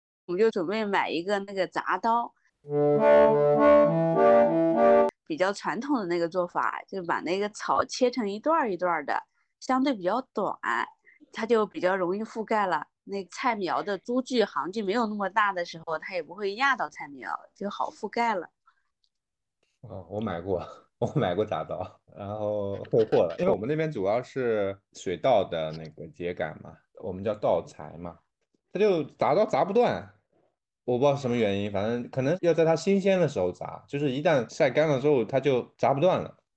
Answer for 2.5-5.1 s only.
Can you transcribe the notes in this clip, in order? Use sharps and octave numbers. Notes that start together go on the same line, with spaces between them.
D3
A3 D4
D3
A3 D4
E3
A#3 D4 G4
E3
A#3 D4 G4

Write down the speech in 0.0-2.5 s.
我们就准备买一个那个铡刀，